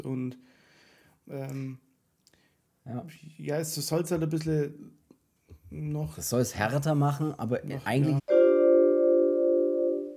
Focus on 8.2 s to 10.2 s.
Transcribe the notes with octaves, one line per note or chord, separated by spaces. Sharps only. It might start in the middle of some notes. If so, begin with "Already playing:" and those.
D4 F4 G4 C5 D5